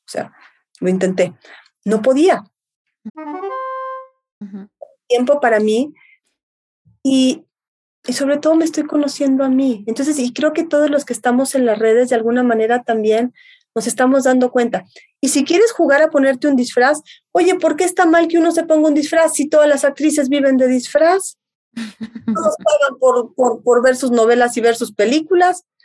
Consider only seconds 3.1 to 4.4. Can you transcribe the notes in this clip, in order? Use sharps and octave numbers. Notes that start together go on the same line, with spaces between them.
D#4
D4
F#4
G4
C5